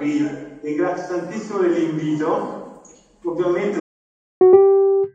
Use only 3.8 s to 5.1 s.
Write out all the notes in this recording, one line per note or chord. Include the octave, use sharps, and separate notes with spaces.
F#4
G4